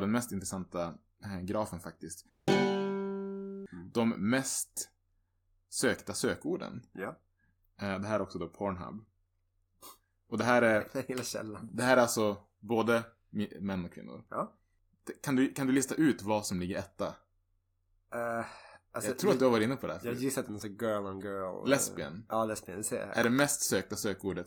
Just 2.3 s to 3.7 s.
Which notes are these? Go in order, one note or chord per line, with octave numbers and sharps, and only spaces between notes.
G3 F#5 G#5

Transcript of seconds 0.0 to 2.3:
den mest intressanta eh, grafen faktiskt.